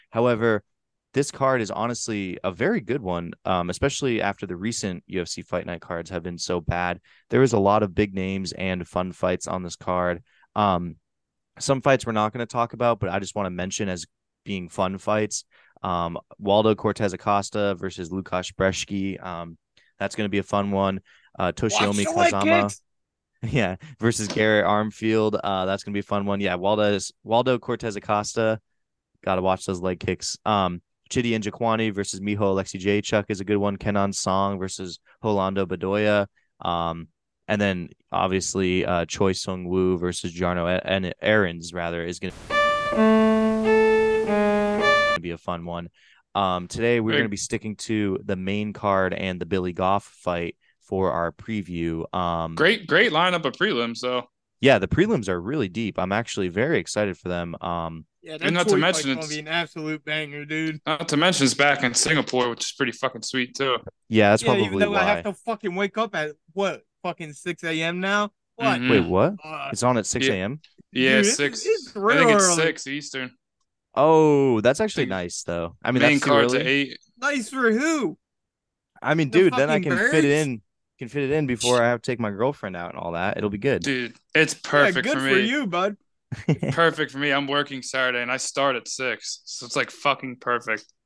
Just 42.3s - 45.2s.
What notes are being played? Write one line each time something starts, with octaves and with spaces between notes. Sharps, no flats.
D5
A3
A4
G#3
D5